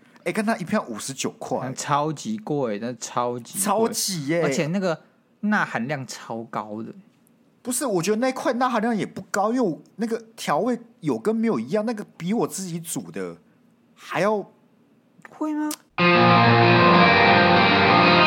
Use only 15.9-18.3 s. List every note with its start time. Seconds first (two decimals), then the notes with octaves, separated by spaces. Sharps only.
15.99 F3
16.15 A#2
16.30 A#3
16.46 A#2
16.62 F3
16.78 G2
16.94 A#3
17.09 G2
17.25 F3
17.41 G2
17.56 A#3
17.72 G2
17.88 F3
18.03 D#4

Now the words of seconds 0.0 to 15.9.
哎，看他一票五十九块，超级贵，那超级超级耶，而且那个。钠含量超高的，不是？我觉得那块钠含量也不高，因为我那个调味有跟没有一样，那个比我自己煮的还要会吗？